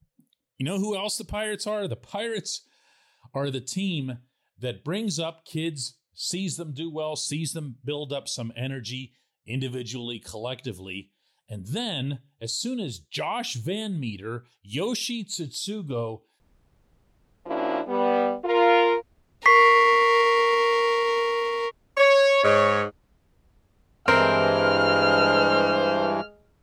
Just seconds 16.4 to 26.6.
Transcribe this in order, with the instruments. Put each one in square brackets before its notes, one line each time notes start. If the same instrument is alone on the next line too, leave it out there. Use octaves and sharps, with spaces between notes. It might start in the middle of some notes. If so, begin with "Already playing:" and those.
[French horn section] F3 A#3 C#4 D4 E4 F#4
G3 B3
F4 A#4
[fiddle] A#4 [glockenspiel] C#6 B6 C7
[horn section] C#5
G#2 C#5
[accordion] G2 E3 [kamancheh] G#3 F6 [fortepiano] C4 A#4 [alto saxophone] C5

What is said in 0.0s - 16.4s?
You know who else the Pirates are? The Pirates are the team that brings up kids sees them do well, sees them build up some energy individually, collectively. And then, as soon as Josh VanMeter, Yoshi Tsutsugo,